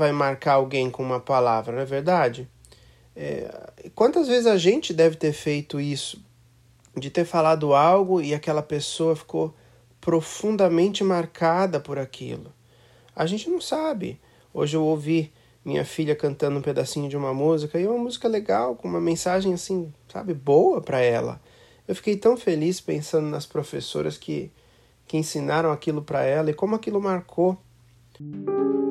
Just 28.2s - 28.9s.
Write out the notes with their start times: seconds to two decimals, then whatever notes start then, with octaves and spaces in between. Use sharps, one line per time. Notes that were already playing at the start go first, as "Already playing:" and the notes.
Already playing: D3
28.33 G3
28.47 G4
28.58 C#4 G#4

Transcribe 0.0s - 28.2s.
vai marcar alguém com uma palavra, não é verdade? É, quantas vezes a gente deve ter feito isso? De ter falado algo e aquela pessoa ficou profundamente marcada por aquilo. A gente não sabe. Hoje eu ouvi minha filha cantando um pedacinho de uma música e uma música legal, com uma mensagem assim, sabe, boa para ela. Eu fiquei tão feliz pensando nas professoras que, que ensinaram aquilo para ela e como aquilo marcou.